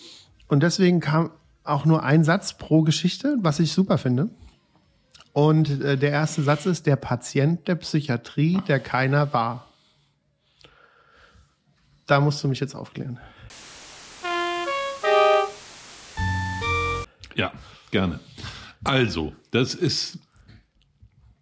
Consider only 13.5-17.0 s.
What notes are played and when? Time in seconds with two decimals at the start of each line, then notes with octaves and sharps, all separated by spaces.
14.24 F4
14.66 C#5
15.03 G4 G#4 D5 D#5
16.17 D#1 F#2 A5
16.61 F1 A#4 D6